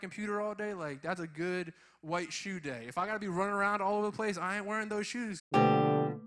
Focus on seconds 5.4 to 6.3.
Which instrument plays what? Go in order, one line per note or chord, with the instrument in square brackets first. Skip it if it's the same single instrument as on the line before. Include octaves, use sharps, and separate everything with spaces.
[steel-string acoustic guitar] B2 F3 [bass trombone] D3 [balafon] A3 A#3 B4 [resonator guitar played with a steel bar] G4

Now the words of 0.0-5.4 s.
computer all day, like that's a good white shoe day. If I gotta be running around all over the place, I ain't wearing those shoes